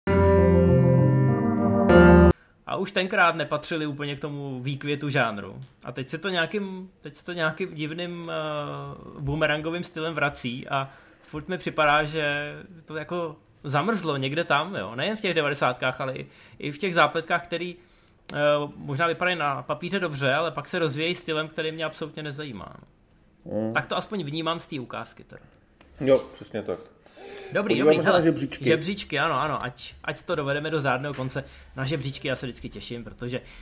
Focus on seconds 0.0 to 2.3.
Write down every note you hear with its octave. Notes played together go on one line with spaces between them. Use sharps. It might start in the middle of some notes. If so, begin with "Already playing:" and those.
F2 G3
F3
C3
G#2
A#3
G3
D#2 F3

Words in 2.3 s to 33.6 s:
a už tenkrát nepatřili úplně k tomu výkvětu žánru. A teď se to nějakým, teď se to nějakým divným uh, boomerangovým stylem vrací a furt mi připadá, že to jako zamrzlo někde tam, jo. nejen v těch devadesátkách, ale i, i v těch zápletkách, který uh, možná vypadají na papíře dobře, ale pak se rozvíjejí stylem, který mě absolutně nezajímá. Mm. Tak to aspoň vnímám z té ukázky. Teda. Jo, přesně tak. Dobrý, Podíváme dobrý. Hele, na žebříčky. Žebříčky, ano, ano, ať, ať to dovedeme do zádného konce. Na žebříčky já se vždycky těším, protože